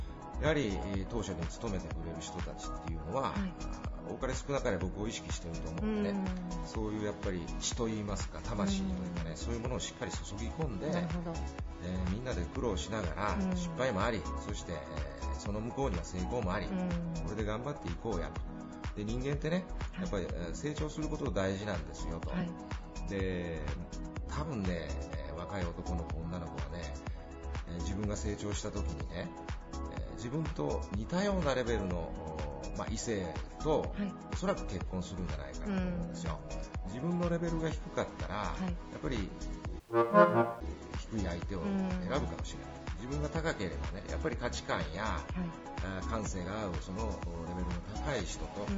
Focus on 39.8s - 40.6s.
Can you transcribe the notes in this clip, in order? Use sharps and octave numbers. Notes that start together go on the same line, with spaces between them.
A#2
F3 G#3
A#2